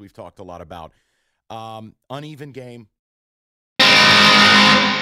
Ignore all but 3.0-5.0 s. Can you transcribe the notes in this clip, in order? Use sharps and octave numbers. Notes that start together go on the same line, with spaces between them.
G#3 C4